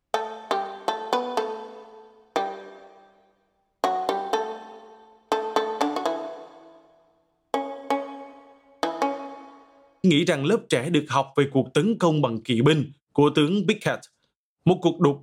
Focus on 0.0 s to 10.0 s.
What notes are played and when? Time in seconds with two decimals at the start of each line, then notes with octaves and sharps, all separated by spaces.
0.14 A3 A4
0.51 G3 G4
0.88 A3 A4
1.13 B3 B4
1.37 A3 A4
2.36 G3 G4
3.84 F#3 F#4
4.09 G3 G4
4.33 A3 A4
5.32 A3 A4
5.56 A3 A4
5.81 D3 D4
5.96 F#4
6.05 E3 E4
7.54 C#4
7.90 C#4
8.83 E3 E4
9.02 C#4